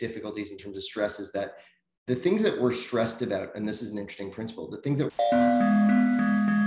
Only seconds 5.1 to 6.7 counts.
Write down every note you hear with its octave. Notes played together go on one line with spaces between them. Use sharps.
D5 F5
B3
G#3
B3
G#3
G#3